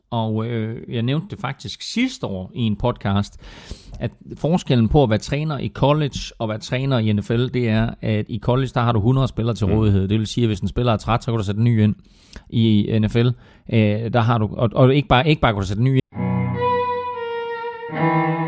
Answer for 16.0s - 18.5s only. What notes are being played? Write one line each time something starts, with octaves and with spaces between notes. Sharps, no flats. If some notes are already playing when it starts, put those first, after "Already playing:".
F#2 B2
B4
A#4
D#3 E3